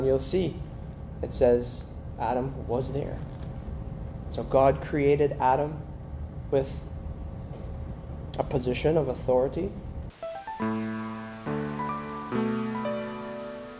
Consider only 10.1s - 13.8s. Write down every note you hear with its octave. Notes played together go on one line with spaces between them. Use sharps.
E5
G5
A5
A2 A3 B5
D2 D3 A3
B5
D6
B2 A3
B5
D5